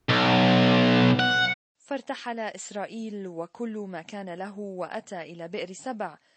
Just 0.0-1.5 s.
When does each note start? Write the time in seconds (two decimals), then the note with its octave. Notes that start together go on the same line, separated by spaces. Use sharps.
0.09 B1
1.20 F#5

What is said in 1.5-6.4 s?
فارتحل إسرائيل وكل ما كان له وأتى إلى بئر سبع